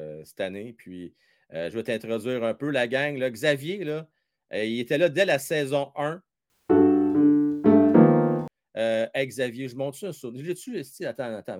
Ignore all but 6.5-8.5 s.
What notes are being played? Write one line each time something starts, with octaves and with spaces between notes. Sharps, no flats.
G2 F#4 A4
D3
G2 A3 A4
D#3 F3 A#3 B3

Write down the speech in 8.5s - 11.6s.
Euh, Xavier, je monte un souvenir. J'ai-tu, esti, attends, attends.